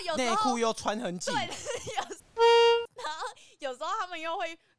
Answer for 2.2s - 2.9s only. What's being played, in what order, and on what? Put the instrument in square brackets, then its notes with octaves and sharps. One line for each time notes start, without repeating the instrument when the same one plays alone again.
[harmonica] A#4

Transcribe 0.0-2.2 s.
内裤又穿很紧，对，有